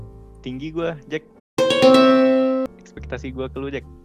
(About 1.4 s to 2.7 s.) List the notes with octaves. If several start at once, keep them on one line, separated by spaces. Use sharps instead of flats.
C5
C#5
C4
E5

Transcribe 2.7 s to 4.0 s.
Ekspektasi gua ke lu Jack